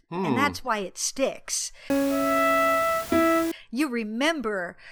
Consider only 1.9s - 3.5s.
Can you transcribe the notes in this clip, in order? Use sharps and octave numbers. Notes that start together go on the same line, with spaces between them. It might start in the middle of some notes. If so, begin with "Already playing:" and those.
Already playing: C#4
E5
E4 E5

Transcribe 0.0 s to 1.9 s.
And hmm. that's why it sticks.